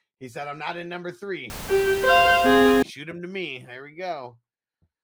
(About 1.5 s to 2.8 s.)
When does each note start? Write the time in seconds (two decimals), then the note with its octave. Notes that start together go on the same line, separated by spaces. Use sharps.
1.69 G4
2.04 C5 F5
2.45 C4 G#4